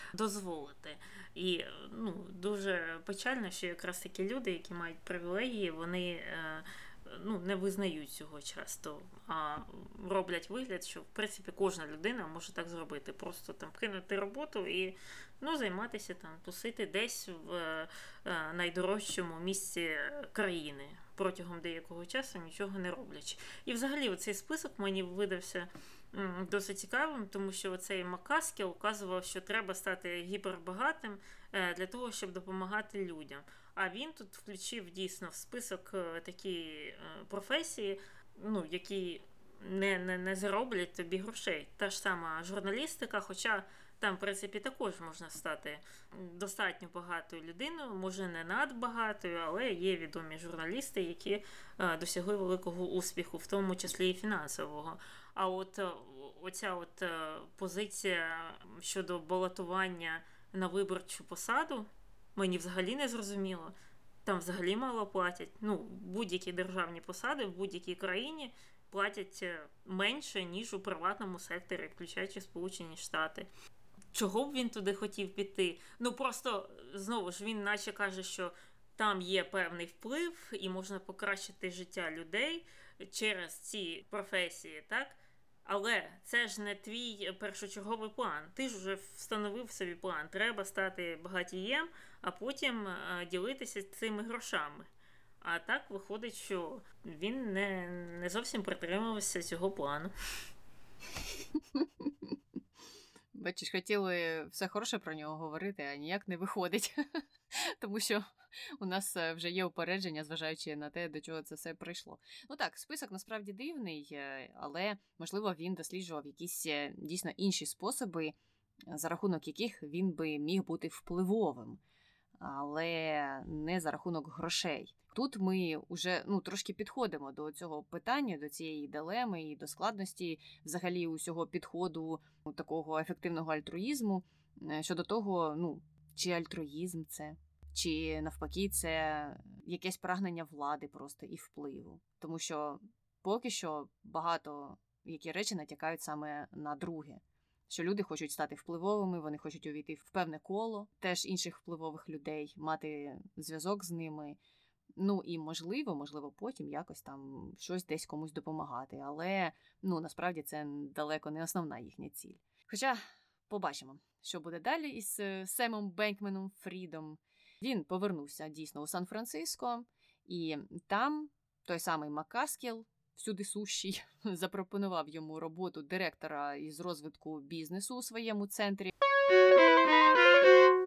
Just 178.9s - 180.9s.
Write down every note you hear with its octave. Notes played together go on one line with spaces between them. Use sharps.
C#5
F#4
C#5
E4 C5
B4
C5
D#4
B4
C5
F4 B4
C5
C#5
F#4 C5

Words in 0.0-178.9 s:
дозволити. І ну, дуже печально, що якраз такі люди, які мають привілегії, вони. Е, ну, не визнають цього часто, а роблять вигляд, що в принципі кожна людина може так зробити. Просто там кинути роботу і ну, займатися там, тусити десь в е, найдорожчому місці країни протягом деякого часу, нічого не роблячи. І взагалі цей список мені видався. Досить цікавим, тому що оцей Макаски указував, що треба стати гіпербагатим е, для того, щоб допомагати людям. А він тут включив дійсно в список е, такі е, професії, ну, які не не, не зароблять тобі грошей. Та ж сама журналістика, хоча там, в принципі, також можна стати достатньо багатою людиною, може не надбагатою, але є відомі журналісти, які е, досягли великого успіху, в тому числі і фінансового. А от оця от позиція щодо балотування на виборчу посаду мені взагалі не зрозуміло. Там взагалі мало платять. Ну, будь-які державні посади в будь-якій країні платять е, менше, ніж у приватному секторі, включаючи Сполучені Штати. Чого б він туди хотів піти? Ну просто знову ж він, наче каже, що там є певний вплив і можна покращити життя людей через ці професії, так? Але це ж не твій першочерговий план. Ти ж вже встановив собі план. Треба стати багатієм, а потім е, ділитися цими грошами. А так виходить, що він не, не зовсім притримувався цього плану. Бачиш, хотіли все хороше про нього говорити, а ніяк не виходить. Тому що у нас е, вже є упередження, зважаючи на те, до чого це все прийшло. Ну так, список насправді дивний, е, але можливо він досліджував якісь е, дійсно інші способи, за рахунок яких він би міг бути впливовим але не за рахунок грошей. Тут ми вже ну трошки підходимо до цього питання, до цієї дилеми і до складності взагалі усього підходу ну, такого ефективного альтруїзму. Е, щодо того, ну чи альтруїзм це, чи навпаки, це якесь прагнення влади просто і впливу, тому що поки що багато які речі натякають саме на друге що люди хочуть стати впливовими, вони хочуть увійти в певне коло теж інших впливових людей, мати зв'язок з ними. Ну і можливо, можливо, потім якось там щось десь комусь допомагати. Але ну насправді це далеко не основна їхня ціль. Хоча побачимо, що буде далі із е, Семом Бенкменом Фрідом. Він повернувся дійсно у Сан-Франциско, і там той самий Макаскіл всюди сущий, запропонував йому роботу директора із розвитку бізнесу у своєму центрі